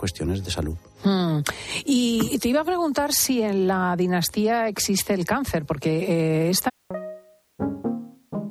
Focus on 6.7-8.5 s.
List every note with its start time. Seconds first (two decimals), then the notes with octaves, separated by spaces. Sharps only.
6.91 F#3 D#5
7.59 E2 G#2 D3 G3 G#3 C#4
7.84 A#2 D#3 A#3 C4
8.33 D3 E3 G3 G#3